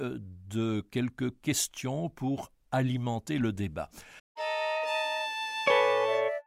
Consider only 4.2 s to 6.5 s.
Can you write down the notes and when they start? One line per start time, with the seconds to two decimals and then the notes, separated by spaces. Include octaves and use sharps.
4.37 A4 D#5 A#5
4.84 A5
5.67 A4 B4 C#5 G#5 D6
6.08 D5 E5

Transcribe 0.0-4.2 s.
euh, de quelques questions pour alimenter le débat.